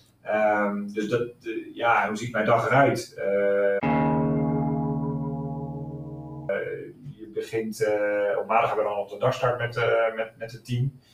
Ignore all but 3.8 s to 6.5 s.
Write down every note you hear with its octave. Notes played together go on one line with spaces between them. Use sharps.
D#2 C#3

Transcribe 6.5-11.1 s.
je begint, op maandag hebben we dan op de dagstart met, met, met het team.